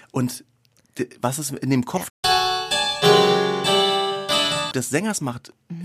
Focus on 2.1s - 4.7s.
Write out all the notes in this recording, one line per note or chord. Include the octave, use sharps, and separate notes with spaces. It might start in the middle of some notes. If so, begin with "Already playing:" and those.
F#4 A4 G#5 C#6
D5 G#5 A5
C#3 F#3 G#3 G4 A#4 B4
G3 E4 A5
D4 E4 D#5 A5
A5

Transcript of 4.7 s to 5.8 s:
des Sängers macht, mhm.